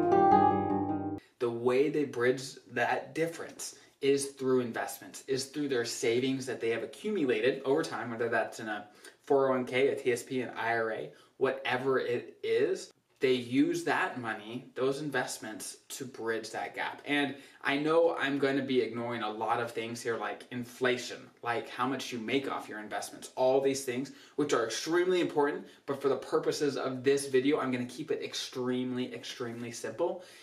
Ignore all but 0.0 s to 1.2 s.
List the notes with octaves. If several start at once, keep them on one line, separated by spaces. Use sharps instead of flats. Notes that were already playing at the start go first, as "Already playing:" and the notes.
Already playing: G2 D#3 F4
G3 G4
G2 G#4
G3
G2
D#3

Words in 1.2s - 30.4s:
the way they bridge that difference is through investments, is through their savings that they have accumulated over time, whether that's in a 401k, a TSP, an IRA, whatever it is they use that money, those investments, to bridge that gap. And I know I'm going to be ignoring a lot of things here, like inflation, like how much you make off your investments, all these things, which are extremely important. But for the purposes of this video, I'm going to keep it extremely, extremely simple,